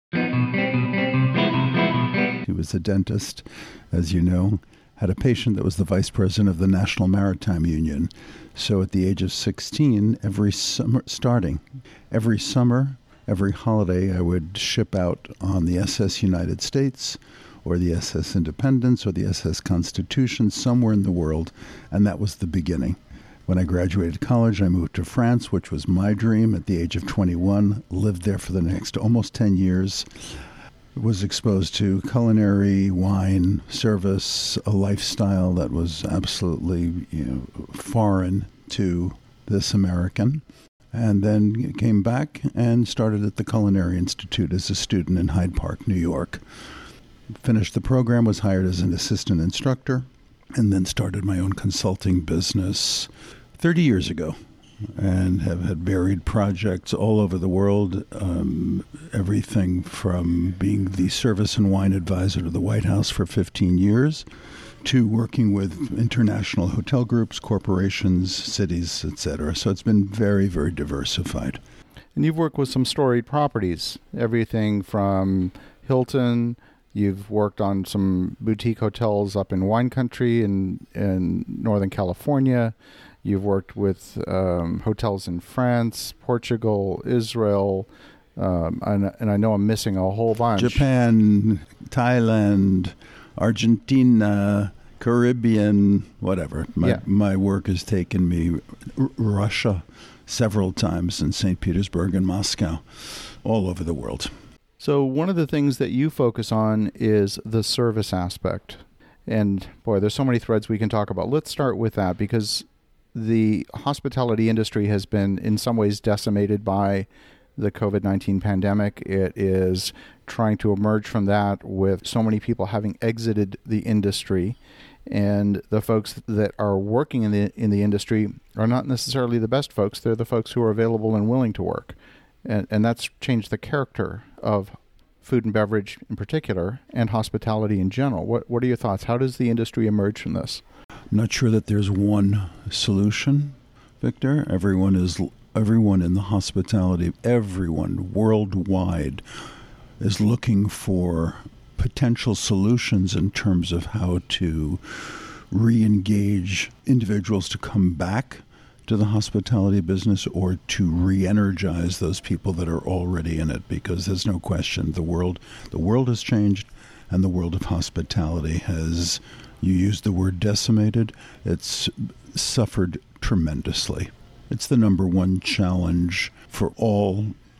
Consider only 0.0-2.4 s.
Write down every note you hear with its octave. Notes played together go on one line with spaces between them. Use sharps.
F3 G#3 B3 D#4
B2
G3 C4
B2
G3 C4
C3
F3 G#3 B3 E4
C3
F3 G#3 B3 E4
B2
G3 B3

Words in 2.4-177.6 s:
He was a dentist, as you know, had a patient that was the vice president of the National Maritime Union. So at the age of 16, every summer, starting every summer, every holiday, I would ship out on the SS United States or the SS Independence or the SS Constitution somewhere in the world, and that was the beginning. When I graduated college, I moved to France, which was my dream at the age of 21, lived there for the next almost 10 years was exposed to culinary, wine, service, a lifestyle that was absolutely you know, foreign to this American. And then came back and started at the Culinary Institute as a student in Hyde Park, New York. Finished the program, was hired as an assistant instructor, and then started my own consulting business 30 years ago and have had varied projects all over the world. Um, everything from being the service and wine advisor to the White House for 15 years to working with international hotel groups, corporations, cities, etc. So it's been very, very diversified. And you've worked with some storied properties, everything from Hilton. You've worked on some boutique hotels up in wine country in, in Northern California. You've worked with um, hotels in France, Portugal, Israel, um, and, and, I know I'm missing a whole bunch. Japan, Thailand, Argentina, Caribbean, whatever. My, yeah. my work has taken me r- Russia several times in St. Petersburg and Moscow, all over the world. So, one of the things that you focus on is the service aspect. And boy, there's so many threads we can talk about. Let's start with that because the hospitality industry has been in some ways decimated by the COVID 19 pandemic. It is trying to emerge from that with so many people having exited the industry. And the folks that are working in the in the industry are not necessarily the best folks. They're the folks who are available and willing to work, and and that's changed the character of food and beverage in particular, and hospitality in general. What what are your thoughts? How does the industry emerge from this? I'm not sure that there's one solution, Victor. Everyone is everyone in the hospitality, everyone worldwide is looking for potential solutions in terms of how to re-engage individuals to come back to the hospitality business or to re-energize those people that are already in it because there's no question the world the world has changed and the world of hospitality has you used the word decimated. It's suffered tremendously. It's the number one challenge for all